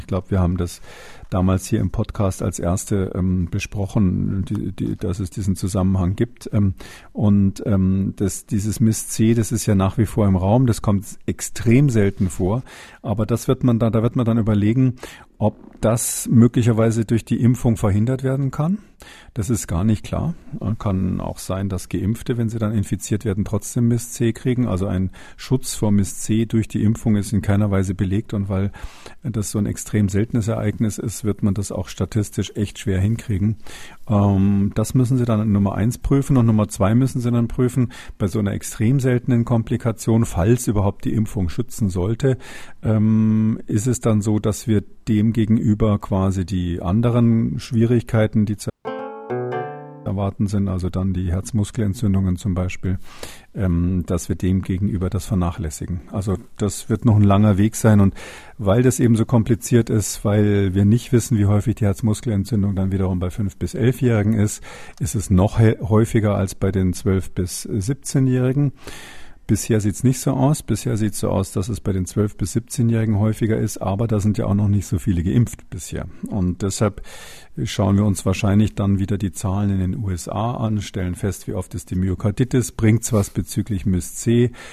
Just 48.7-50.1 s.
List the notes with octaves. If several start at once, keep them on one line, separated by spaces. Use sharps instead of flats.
A3 C4
C#4
B2
D3 C4 C5 D5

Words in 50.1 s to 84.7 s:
erwarten sind, also dann die Herzmuskelentzündungen zum Beispiel, ähm, dass wir dem gegenüber das vernachlässigen. Also das wird noch ein langer Weg sein und weil das eben so kompliziert ist, weil wir nicht wissen, wie häufig die Herzmuskelentzündung dann wiederum bei 5 bis 11-Jährigen ist, ist es noch häufiger als bei den 12 bis 17-Jährigen. Bisher sieht es nicht so aus. Bisher sieht es so aus, dass es bei den 12- bis 17-Jährigen häufiger ist, aber da sind ja auch noch nicht so viele geimpft bisher. Und deshalb schauen wir uns wahrscheinlich dann wieder die Zahlen in den USA an, stellen fest, wie oft ist die Myokarditis, bringt's was bezüglich MIS-C